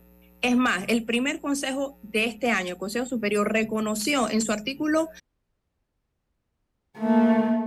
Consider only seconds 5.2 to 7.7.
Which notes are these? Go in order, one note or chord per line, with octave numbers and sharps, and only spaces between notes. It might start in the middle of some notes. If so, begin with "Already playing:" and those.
A3 A#3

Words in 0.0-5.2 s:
Es más, el primer consejo de este año, el Consejo Superior, reconoció en su artículo,